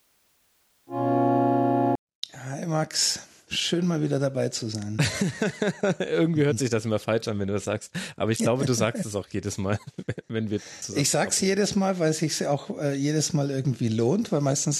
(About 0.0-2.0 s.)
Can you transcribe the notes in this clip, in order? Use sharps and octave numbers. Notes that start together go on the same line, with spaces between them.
B2 C#4 F4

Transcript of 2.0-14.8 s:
Hi Max, schön mal wieder dabei zu sein. Irgendwie hört sich das immer falsch an, wenn du das sagst. Aber ich glaube, du sagst es auch jedes Mal, wenn wir zusammen. Ich sag's jedes Mal, weil es sich auch äh, jedes Mal irgendwie lohnt, weil meistens